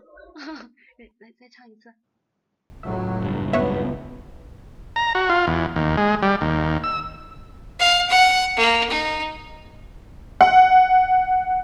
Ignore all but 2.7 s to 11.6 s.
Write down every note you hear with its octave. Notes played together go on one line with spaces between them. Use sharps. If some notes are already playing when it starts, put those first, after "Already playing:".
C#2 A2 F#3 E5
F#1 G2
C#2 B3 B4 C#5 E5
A#5
F#4
F4
E2
D#2
G#3
G3
D#2
E6
F5
F#5
A#3
D#4
F#5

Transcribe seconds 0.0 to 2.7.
嗯，来再唱一次。